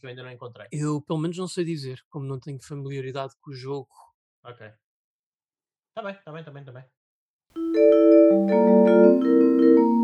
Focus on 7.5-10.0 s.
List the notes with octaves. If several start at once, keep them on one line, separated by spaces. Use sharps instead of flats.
E4
A4 D5
E4
A4 D5
G3
A#3 F4 A4 D5
G3
A#3 F4 A4 D5
C4
E4 A#4
C4
E4 A#4
A#3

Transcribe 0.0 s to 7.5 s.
que eu ainda não encontrei? Eu, pelo menos, não sei dizer, como não tenho familiaridade com o jogo. Ok. Está bem, está bem, está bem, está bem.